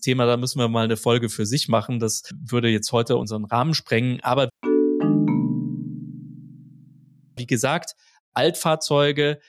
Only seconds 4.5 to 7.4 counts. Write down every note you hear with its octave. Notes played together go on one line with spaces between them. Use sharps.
B3 D4 F#4 A4
D#3 F3 G#3 D4 D#4
C3 A#3 B3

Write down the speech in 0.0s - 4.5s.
Thema, da müssen wir mal eine Folge für sich machen. Das würde jetzt heute unseren Rahmen sprengen. Aber